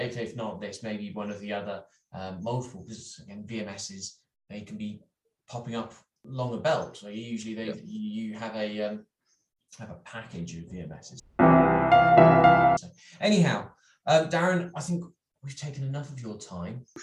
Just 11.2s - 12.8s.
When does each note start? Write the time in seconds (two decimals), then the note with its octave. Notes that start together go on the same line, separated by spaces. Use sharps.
11.39 C2 C3 E3
11.92 F5
12.17 C2 C3 E3 E5
12.44 F5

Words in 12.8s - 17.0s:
So anyhow, um, Darren, I think we've taken enough of your time.